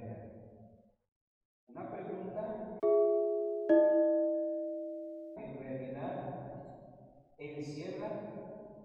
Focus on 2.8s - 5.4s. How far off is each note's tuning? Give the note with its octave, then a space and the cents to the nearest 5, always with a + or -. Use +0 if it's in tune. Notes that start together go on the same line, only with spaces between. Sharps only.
F4 +0 G#4 +0 E5 +0
E4 -5 D#5 -40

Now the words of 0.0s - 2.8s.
eterna? Una pregunta